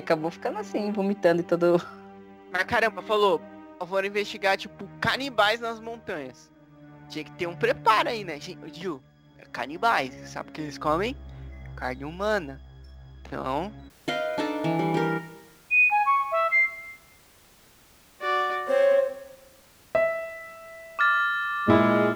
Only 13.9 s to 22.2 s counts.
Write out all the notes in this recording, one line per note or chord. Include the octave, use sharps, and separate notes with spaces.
B4 D#5 F5 G5
D4 D#4 A4 D6
E3
G3
G4 A#4
D#7
G#5
C#6
E5
C7
F#4 D5
C4 C5 C#5
E5
D6 F6 A6
A#2 G#3 E4